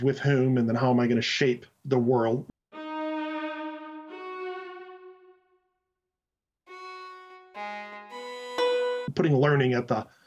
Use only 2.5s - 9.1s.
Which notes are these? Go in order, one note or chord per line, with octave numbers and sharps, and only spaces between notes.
D#4
F#4
F#4
G#3
B3 B5
B4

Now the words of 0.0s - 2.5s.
With whom? And then how am i going to shape the world?